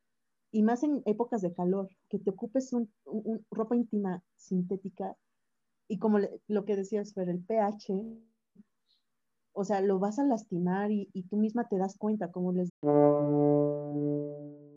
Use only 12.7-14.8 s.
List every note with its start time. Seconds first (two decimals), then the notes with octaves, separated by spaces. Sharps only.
12.84 D3
13.20 D3
13.93 D3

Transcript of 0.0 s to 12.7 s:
y más en épocas de calor, que te ocupes un, ropa íntima sintética y como lo que decías, Fer, el pH, o sea, lo vas a lastimar y, y, tú misma te das cuenta, como les